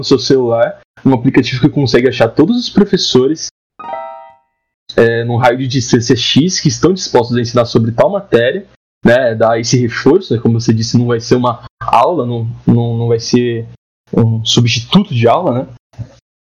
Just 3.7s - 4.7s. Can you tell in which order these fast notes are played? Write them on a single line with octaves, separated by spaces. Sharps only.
D#6 A#5 G5 E5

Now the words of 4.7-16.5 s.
é, num raio de distância X que estão dispostos a ensinar sobre tal matéria, né, dar esse reforço, né, como você disse, não vai ser uma aula, não, não, não vai ser um substituto de aula, né?